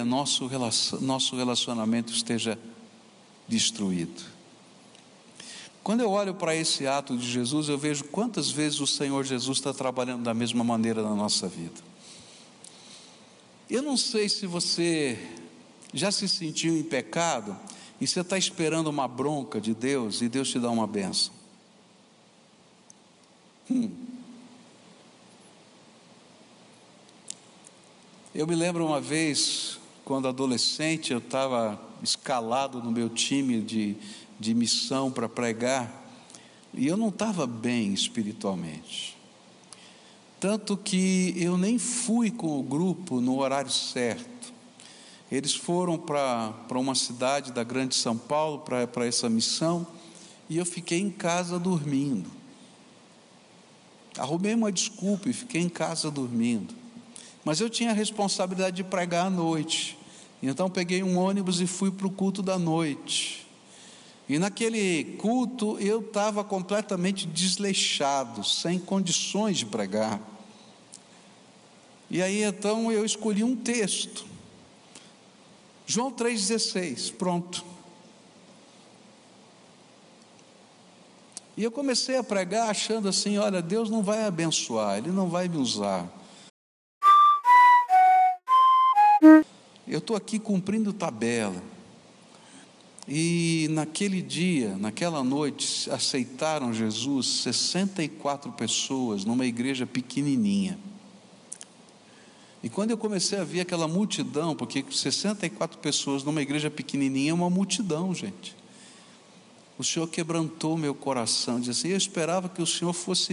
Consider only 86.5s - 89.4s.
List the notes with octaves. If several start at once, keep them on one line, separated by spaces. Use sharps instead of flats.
D6
B5
F#5
C6
G#5
D#4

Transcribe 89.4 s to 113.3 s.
Eu estou aqui cumprindo tabela. E naquele dia, naquela noite, aceitaram Jesus 64 pessoas numa igreja pequenininha. E quando eu comecei a ver aquela multidão, porque 64 pessoas numa igreja pequenininha é uma multidão, gente. O Senhor quebrantou meu coração, disse assim: Eu esperava que o Senhor fosse